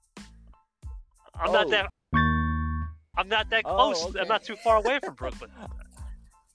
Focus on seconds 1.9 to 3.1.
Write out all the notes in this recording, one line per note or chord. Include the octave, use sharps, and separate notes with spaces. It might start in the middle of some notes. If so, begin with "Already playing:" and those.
D#2 C#6 G6 A6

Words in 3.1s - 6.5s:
I'm not that oh, close. Oh, okay. I'm not too far away from Brooklyn.